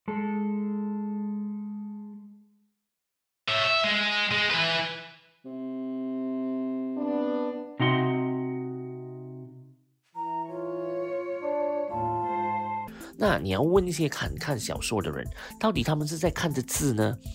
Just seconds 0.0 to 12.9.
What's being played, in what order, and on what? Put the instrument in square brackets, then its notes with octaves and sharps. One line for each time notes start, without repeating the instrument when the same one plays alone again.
[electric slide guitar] G#3 A4
[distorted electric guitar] C#5 E5
E5
G#3
G#3
E3 B4
[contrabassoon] C3
[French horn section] B3 D4
[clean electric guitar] C3 D#4 F#4 C6
[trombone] E3 [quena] A#5
[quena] F4 [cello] C#5
[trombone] D4
[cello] D#2 A2 [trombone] F4 [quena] A5
[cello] G#2 C5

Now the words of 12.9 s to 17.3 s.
那你要问一些看看小说的人，到底他们是在看着字呢，